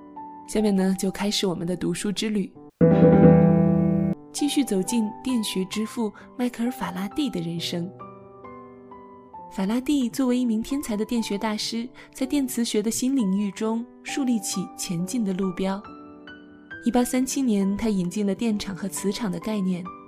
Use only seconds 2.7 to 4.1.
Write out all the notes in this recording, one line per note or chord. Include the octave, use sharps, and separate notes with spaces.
E3
G3
E3
G3
E3